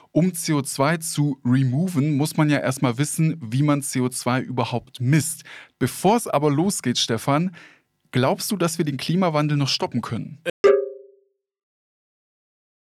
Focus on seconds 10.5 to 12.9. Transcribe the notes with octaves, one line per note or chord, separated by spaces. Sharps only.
G4 G#4 C5 C#5